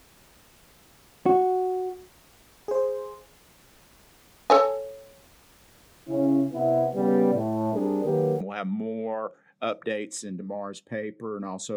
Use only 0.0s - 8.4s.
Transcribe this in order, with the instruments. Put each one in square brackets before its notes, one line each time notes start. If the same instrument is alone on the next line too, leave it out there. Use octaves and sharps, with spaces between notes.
[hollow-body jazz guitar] F#4
[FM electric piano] G#4 C5
[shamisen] A4 C#5 G#5
[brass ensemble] C#3 C#4 E4
C3 B3 E4
C#3 G3 B3
A2
G3 C4 D4 G#4 A#4
D#3 F#3 A#3 G4 A#4 B4